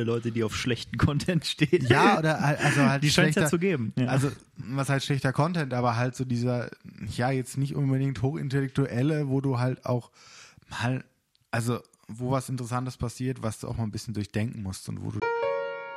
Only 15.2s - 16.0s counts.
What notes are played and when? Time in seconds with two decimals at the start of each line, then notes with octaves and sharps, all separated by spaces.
15.22 A#4
15.42 C#5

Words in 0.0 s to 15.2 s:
der Leute, die auf schlechten Content stehen. Ja, oder also halt die scheint ja zu geben. Ja. Also was halt schlechter Content, aber halt so dieser, ja jetzt nicht unbedingt hochintellektuelle, wo du halt auch mal, also wo was Interessantes passiert, was du auch mal ein bisschen durchdenken musst und wo du